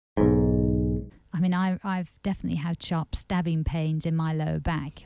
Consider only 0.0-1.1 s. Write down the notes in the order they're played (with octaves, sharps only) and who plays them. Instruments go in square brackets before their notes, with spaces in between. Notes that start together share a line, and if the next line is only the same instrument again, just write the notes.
[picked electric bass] B1 G#2